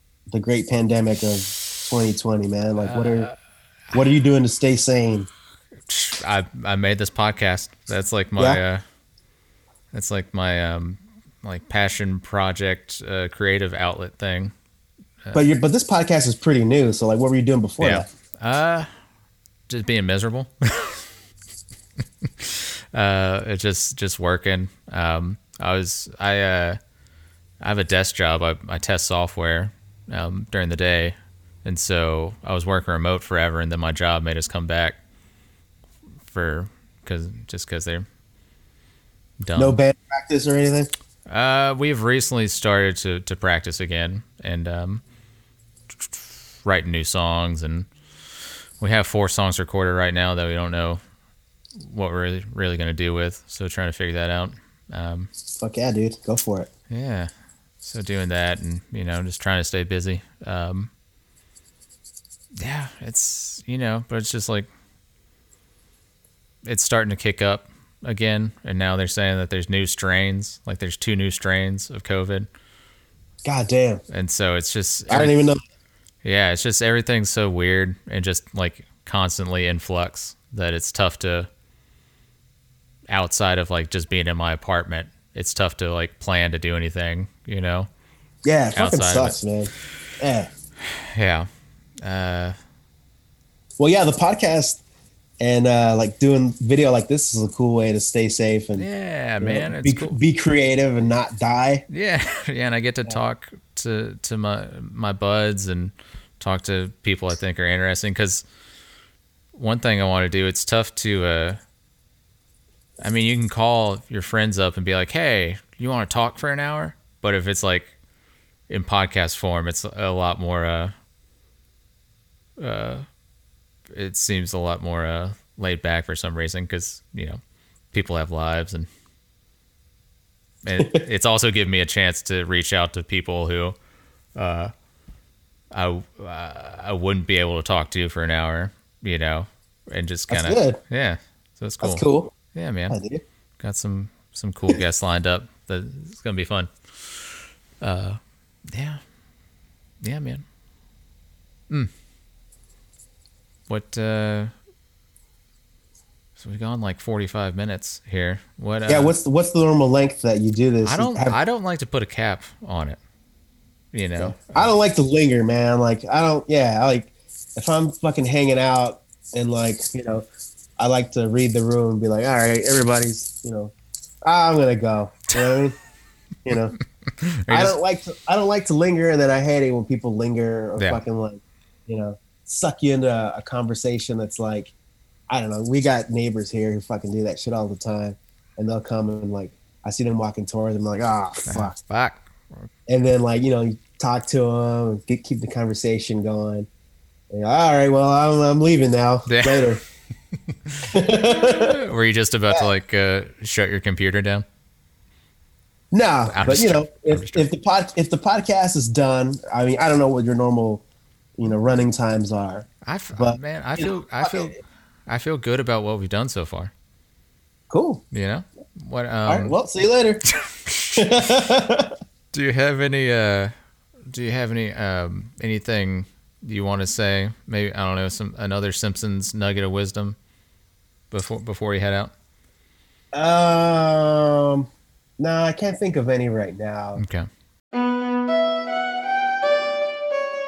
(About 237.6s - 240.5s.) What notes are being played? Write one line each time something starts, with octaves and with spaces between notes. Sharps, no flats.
B3
E5
F#5
G5
D5
C#5